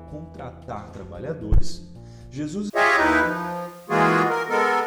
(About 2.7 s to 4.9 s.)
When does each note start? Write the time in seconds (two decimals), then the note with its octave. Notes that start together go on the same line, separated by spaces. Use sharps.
2.75 F4 G4 G#4 C#5 D#5 E5
2.97 D#2 D#4 E4 B4
3.23 F3
3.90 E3 G#3 A#3 F4 F#4 G#4
4.30 A#4
4.50 G#3 B3 A4 A#4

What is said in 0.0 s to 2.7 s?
contratar trabalhadores, Jesus